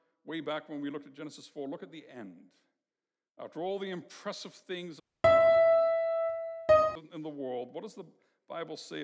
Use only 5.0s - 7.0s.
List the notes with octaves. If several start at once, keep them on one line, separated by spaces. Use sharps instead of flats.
E5
D#5